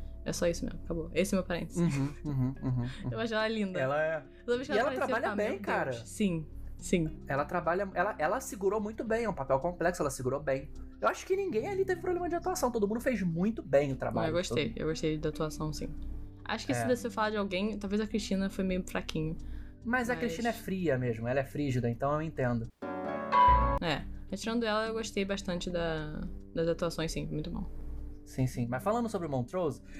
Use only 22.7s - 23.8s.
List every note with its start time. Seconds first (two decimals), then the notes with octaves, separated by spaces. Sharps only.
22.82 F#2 D4
23.04 D2 C#5
23.32 C5 A5 B5 C#6
23.48 A1 B2 C#5
23.61 C#4